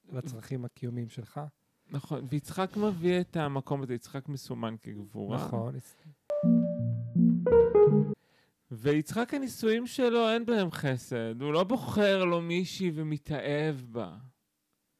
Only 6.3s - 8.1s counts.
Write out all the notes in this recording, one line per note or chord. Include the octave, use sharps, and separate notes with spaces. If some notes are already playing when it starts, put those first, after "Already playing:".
Already playing: D5
F3 A#3
A#2
F3 A#3
B4
D2 A#4
G#4
D3 G#3